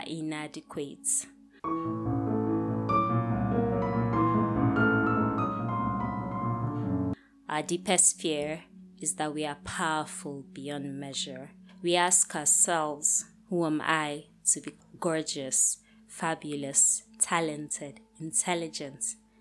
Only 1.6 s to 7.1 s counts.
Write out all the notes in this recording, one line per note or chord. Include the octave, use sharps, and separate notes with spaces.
E3 C#6
A2
A1
A3
E3
A2
F#3 D6
A#2
C2
A#3
F#3
B5
A#2
E3 C6
G#2
A1
A3 F6
E3
E6
G#2
F#3 D#6
A#2
C6
C2
C2 B5
F#3
C6
A#2
D3
F#2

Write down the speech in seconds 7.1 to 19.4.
Our deepest fear is that we are powerful beyond measure. We ask ourselves, Who am I to be gorgeous, fabulous, talented, intelligent?